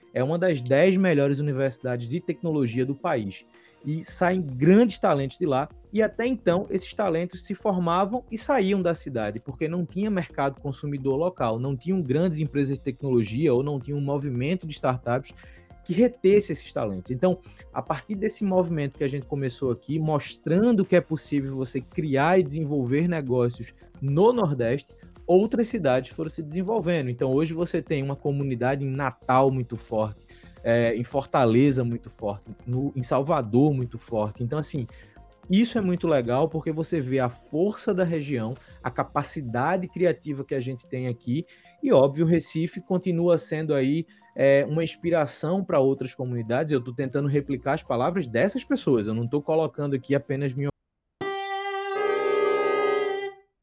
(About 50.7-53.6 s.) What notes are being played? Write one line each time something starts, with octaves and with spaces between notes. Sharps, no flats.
G4
C#2 D3 G#4